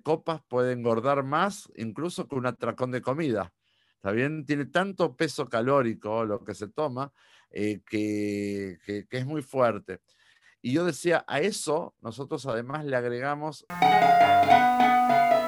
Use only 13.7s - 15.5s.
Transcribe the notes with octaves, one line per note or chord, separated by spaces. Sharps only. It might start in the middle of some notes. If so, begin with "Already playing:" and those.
Already playing: F3
F#5
G#3
F5
G2 F5
F5
B3 F#5
B3 F#5
B3 F5
E5